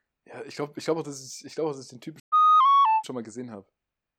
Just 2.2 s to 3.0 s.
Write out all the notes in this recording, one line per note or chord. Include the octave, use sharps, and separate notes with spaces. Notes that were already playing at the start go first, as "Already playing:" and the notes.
D#6
C6
C#6
A5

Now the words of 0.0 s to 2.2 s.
ja, ich glaube ich glaub auch, dass ich, ich glaube auch, dass ich den Typen